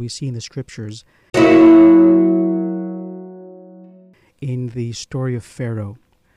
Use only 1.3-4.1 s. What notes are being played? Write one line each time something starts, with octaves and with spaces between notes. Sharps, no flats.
F#3 A#3 E4